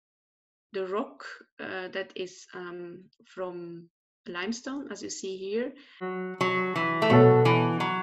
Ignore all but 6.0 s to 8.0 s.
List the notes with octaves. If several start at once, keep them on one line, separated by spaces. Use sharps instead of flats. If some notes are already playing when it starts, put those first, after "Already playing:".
Already playing: F#3
F#3
E3
A3
B2 F#3 B3 A4 C#5
E3
F#3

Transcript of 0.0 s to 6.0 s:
the rock uh, that is um, from limestone, as you see here,